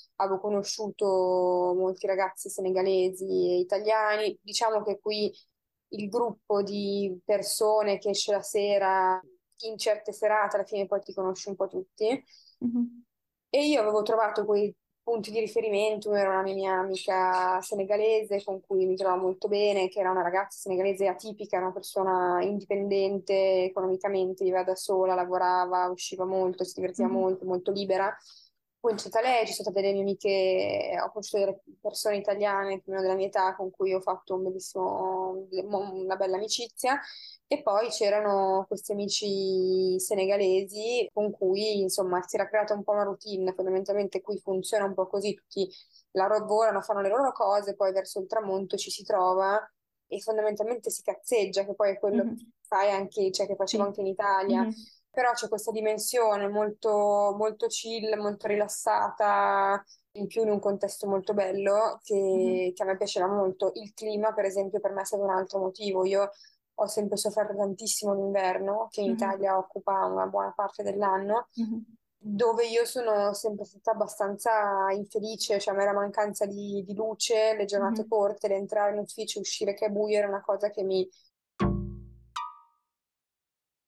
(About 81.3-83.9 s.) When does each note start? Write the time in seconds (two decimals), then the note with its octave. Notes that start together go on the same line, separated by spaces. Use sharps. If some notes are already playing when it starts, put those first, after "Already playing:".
81.60 A#1 A#2 D3 G3 F4 C#6
82.36 A#5 B5 D6 D#6